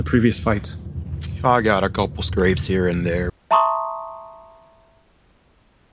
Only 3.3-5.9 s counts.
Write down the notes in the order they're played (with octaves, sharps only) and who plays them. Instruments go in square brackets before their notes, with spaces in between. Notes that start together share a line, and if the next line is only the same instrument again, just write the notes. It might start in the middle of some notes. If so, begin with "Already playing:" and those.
[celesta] E5 A5 A#5 C6 C#6 D#6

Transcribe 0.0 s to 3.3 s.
previous fights? I got a couple scrapes here and there,